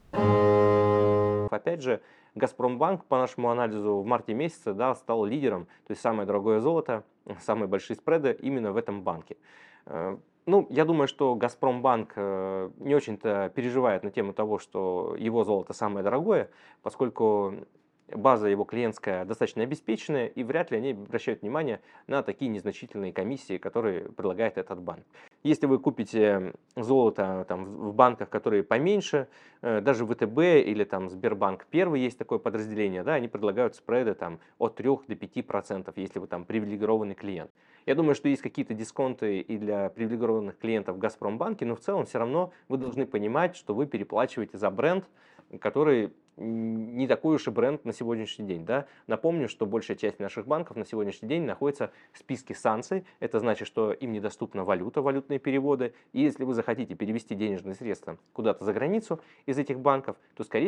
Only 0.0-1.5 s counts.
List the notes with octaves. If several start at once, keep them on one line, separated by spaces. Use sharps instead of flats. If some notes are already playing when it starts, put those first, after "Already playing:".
G#2 G#3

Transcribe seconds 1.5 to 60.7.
Опять же, Газпромбанк по нашему анализу в марте месяце да, стал лидером, то есть самое дорогое золото, самые большие спреды именно в этом банке. Э, ну, я думаю, что Газпромбанк э, не очень-то переживает на тему того, что его золото самое дорогое, поскольку база его клиентская достаточно обеспеченная, и вряд ли они обращают внимание на такие незначительные комиссии, которые предлагает этот банк. Если вы купите золото там, в банках, которые поменьше, э, даже ВТБ или там Сбербанк Первый есть такое подразделение, да, они предлагают спреды там, от 3 до 5%, если вы там привилегированный клиент. Я думаю, что есть какие-то дисконты и для привилегированных клиентов в Газпромбанке, но в целом все равно вы должны понимать, что вы переплачиваете за бренд, который не такой уж и бренд на сегодняшний день. Да? Напомню, что большая часть наших банков на сегодняшний день находится в списке санкций. Это значит, что им недоступна валюта, валютные переводы. И если вы захотите перевести денежные средства куда-то за границу из этих банков, то, скорее